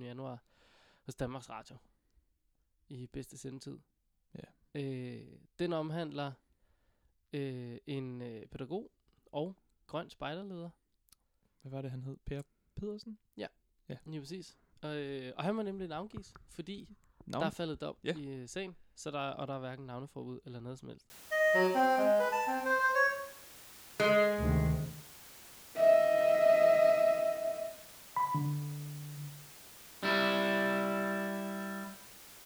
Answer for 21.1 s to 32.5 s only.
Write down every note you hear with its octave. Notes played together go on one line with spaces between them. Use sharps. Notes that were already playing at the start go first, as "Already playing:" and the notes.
D#5
F#3
C4
G#3
B4
A5
C4
C5
C5
C#5
G#3
D2 C3 D#3
D#5 E5
B5
D3
G3 E4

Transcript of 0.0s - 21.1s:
januar hos Danmarks Radio i bedste sendetid. Ja. Øh, den omhandler øh, en øh, pædagog og grøn spejderleder. Hvad var det, han hed? Per Pedersen? Lige præcis. Og, øh, og han var nemlig navngives, fordi Nå, Der er faldet dom Ja. i øh, sagen, så der, og der er hverken navneforbud eller noget som helst.